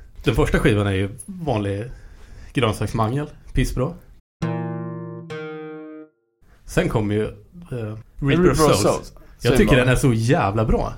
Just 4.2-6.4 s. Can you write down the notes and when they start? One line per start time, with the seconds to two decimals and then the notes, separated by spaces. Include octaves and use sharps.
4.42 A#2 E3
5.30 D#3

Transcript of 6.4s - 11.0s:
Sen kommer ju uh, Reaper of Souls. Jag tycker den är så jävla bra.